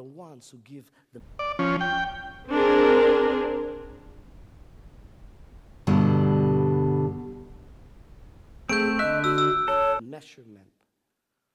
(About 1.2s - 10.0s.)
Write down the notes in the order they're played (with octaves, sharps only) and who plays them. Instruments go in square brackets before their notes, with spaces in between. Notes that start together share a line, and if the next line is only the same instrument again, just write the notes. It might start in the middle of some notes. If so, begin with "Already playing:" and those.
[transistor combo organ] D5
F3 C#4
G5
[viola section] C4 D4 G#4 A#4
[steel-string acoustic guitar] G2 B2 D3 G3
[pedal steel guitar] A3 C4 [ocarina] G#4 [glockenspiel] G6 D7
[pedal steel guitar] D3 E5 [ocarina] D#5 [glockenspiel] F#6
[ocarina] F#4 [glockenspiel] E6
[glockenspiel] E6
[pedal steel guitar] A4 [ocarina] C#5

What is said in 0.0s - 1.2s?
ones who give the